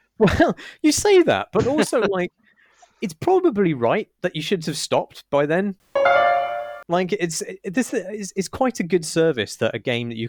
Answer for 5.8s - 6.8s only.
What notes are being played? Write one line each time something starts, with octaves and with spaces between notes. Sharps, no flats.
C#5
F5
D5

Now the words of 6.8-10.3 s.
Like it's it, this is it's quite a good service that a game that you